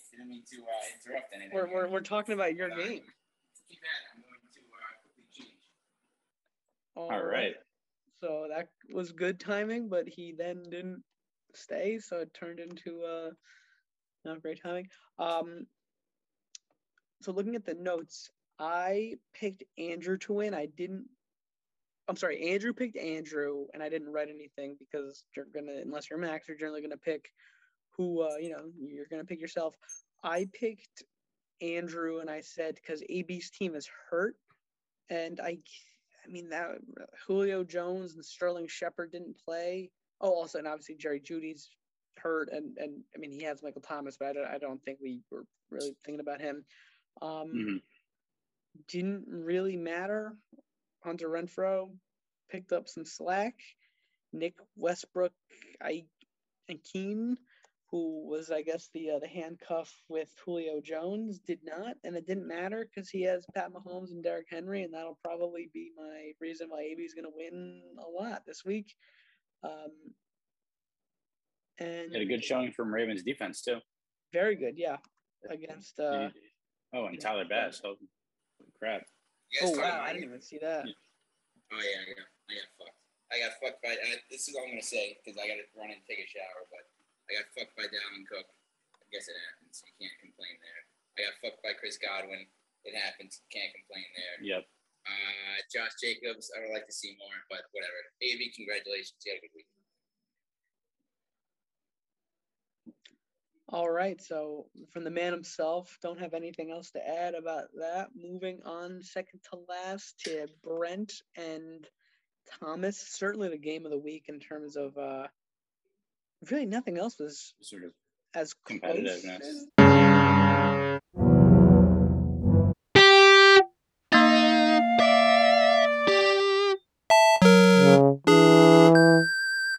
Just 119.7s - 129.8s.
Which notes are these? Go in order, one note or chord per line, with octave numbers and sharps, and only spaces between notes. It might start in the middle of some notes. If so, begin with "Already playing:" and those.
G2 C#3
A#1 E2 C3 F3 F#3
G1 F2 E3
G4
A#3 D#4 F5 A6
D5 E5
G4
E5 A5
F#3 A#4
C#3
E3 D4 G#4
G6